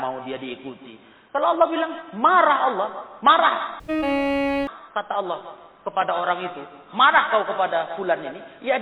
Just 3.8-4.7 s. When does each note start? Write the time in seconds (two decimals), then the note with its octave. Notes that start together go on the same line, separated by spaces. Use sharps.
3.88 D#4
4.03 C#4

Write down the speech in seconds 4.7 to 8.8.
kata Allah kepada orang itu, marah kau kepada fulan ini, ya